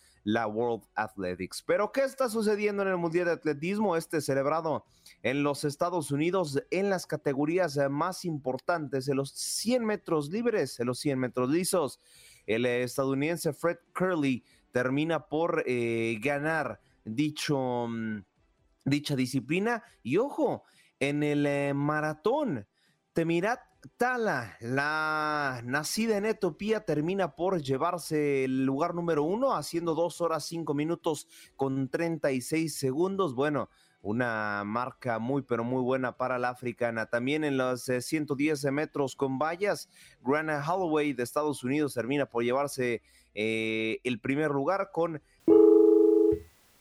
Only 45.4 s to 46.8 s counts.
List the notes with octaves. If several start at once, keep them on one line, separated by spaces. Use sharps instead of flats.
E4 G#4 A4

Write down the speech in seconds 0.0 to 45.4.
la World Athletics. Pero, ¿qué está sucediendo en el Mundial de Atletismo? Este celebrado en los Estados Unidos en las categorías más importantes, en los 100 metros libres, en los 100 metros lisos. El estadounidense Fred Curley termina por eh, ganar dicho, mm, dicha disciplina. Y ojo, en el eh, maratón, Temirat Tala, la nacida en Etiopía, termina por llevarse el lugar número uno, haciendo dos horas cinco minutos con 36 segundos. Bueno, una marca muy, pero muy buena para la africana. También en los 110 eh, metros con vallas, Grana Holloway de Estados Unidos termina por llevarse eh, el primer lugar con